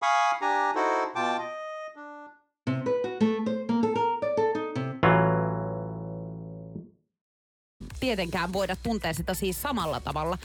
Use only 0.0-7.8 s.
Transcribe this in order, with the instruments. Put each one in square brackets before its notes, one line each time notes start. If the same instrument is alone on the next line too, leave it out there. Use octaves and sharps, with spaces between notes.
[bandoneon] F5 G#5 B5 C#6 D#6
D4 G4 G#5 A#5
D#4 E4 F#4 A4 C5
B2 F4 G5 A5 D6
D#5
D4
[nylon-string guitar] C3
B4
F#4
A3
C5
A#3
A4
A#4
D5
A4
D#4
C3
[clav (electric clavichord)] A1 E3 F#3 F4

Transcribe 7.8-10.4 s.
tietenkään voida tuntea sitä siis samalla tavalla.